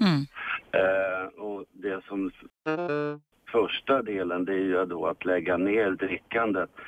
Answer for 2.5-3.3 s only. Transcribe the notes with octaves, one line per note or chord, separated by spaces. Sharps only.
D#3
F3
D3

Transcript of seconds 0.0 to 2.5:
Mm. Eh, och det som